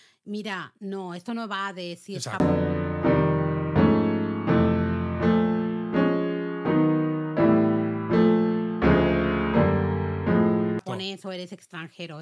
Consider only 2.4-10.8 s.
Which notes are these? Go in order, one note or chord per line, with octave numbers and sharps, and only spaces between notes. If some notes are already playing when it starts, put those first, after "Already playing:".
Already playing: F2 D3 F#3 B3 D4
F2 C3 D#3 G3
G#2 F3 A3 C#4
F2 C3 E3 A3
A#2 F3 A3
F3 G#3 C#4
D#3 F#3 B3 D#4
A2 E3 G3 B3 E4
A#2 F3 A3
D2 C#3 F3 G#3
F#2 D3 G3 A#3
A2 F3 G#3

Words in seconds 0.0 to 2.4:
Mira, no, esto no va de si es Exacto.